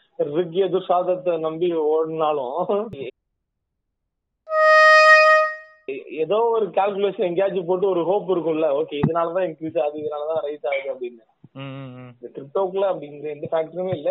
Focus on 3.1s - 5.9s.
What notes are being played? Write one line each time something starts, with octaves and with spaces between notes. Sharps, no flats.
D#5